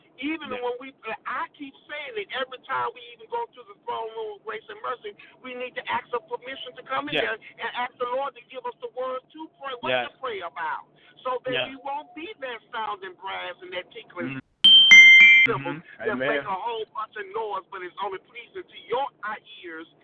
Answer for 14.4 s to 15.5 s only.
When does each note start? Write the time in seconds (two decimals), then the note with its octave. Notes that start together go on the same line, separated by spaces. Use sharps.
14.64 G7
14.91 C7
15.20 D7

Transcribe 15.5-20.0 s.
cymbals that Amen. make a whole bunch of noise, but it's only pleasing to your ears